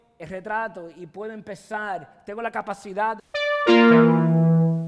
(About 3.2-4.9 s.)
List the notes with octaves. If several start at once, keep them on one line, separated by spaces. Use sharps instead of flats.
D5
A#3 F4 A#4
E3